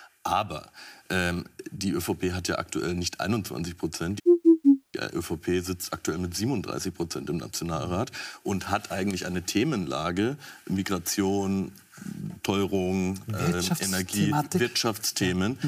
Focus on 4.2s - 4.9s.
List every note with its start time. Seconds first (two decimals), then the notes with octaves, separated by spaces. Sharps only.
4.26 F4
4.45 E4
4.65 C#4